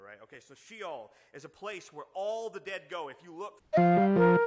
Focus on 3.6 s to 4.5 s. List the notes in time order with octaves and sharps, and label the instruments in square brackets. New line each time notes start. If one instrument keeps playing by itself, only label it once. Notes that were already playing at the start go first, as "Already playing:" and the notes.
[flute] D#5
[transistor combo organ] F3 [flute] F5
[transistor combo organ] G3
[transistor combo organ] F3 [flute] A#4